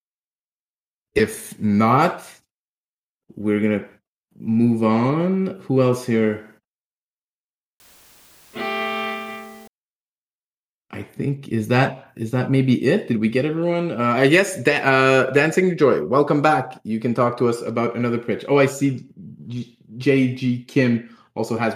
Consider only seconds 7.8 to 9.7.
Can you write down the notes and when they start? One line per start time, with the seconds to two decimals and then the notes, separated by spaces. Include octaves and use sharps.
8.55 A3 G4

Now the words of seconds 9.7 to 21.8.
I think is that is that maybe it? Did we get everyone? Uh, I guess da- uh, Dan Singjoy. Welcome back. You can talk to us about another pitch. Oh, I see. JG Kim also has